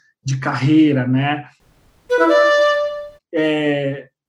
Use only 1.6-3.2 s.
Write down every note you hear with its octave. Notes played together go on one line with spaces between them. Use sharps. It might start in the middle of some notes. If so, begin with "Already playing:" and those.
B4
E4
D5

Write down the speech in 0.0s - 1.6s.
de carreira, né?